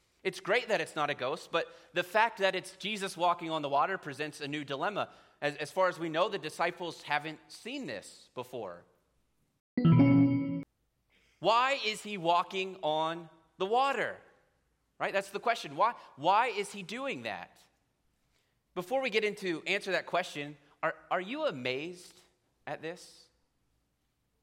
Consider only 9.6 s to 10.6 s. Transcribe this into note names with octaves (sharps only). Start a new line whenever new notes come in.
B3
E3
B2
C#4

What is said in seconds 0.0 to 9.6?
It's great that it's not a ghost, but the fact that it's Jesus walking on the water presents a new dilemma. As, as far as we know, the disciples haven't seen this before.